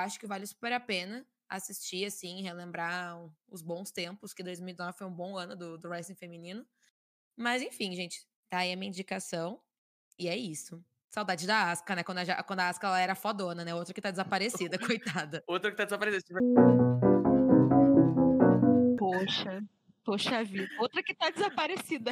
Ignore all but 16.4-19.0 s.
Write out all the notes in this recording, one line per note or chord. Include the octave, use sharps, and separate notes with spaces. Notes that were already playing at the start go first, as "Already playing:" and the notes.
Already playing: B3
B2 F#3 A#3 C#4
B2
G3 B3 D4 F4
C#2 C4
C3 D#3 G3 B3
C2 C#4
C3 E3
E2 C4
B2 F#3 A#3 D4
G2 B3